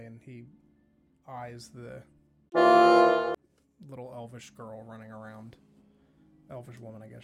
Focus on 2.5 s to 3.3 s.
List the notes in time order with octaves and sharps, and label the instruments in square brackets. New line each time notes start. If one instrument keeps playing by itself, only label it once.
[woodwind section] D#2 A#2 E3 [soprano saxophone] F4